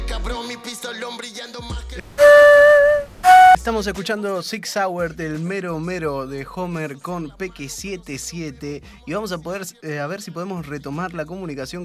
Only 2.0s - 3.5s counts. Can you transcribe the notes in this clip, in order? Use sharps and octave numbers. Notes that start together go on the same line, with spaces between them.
D5
F#5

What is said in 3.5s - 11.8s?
Estamos escuchando Six Hour del mero mero de Homer con Peque 77 y vamos a poder eh, a ver si podemos retomar la comunicación